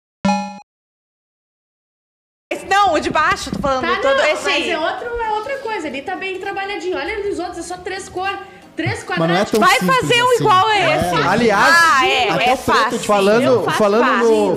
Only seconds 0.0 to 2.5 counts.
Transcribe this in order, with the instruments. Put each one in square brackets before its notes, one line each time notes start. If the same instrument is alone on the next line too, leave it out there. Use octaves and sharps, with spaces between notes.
[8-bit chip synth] G3 G#5